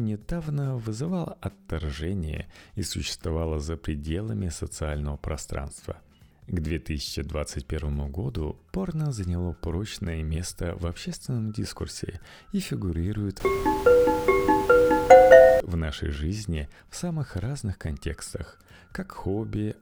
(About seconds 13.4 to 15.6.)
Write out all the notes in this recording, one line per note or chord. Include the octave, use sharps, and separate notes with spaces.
G4
D#4
B4
D#4
G4
D#4
B4
D#4
C5 F#5
C5 E5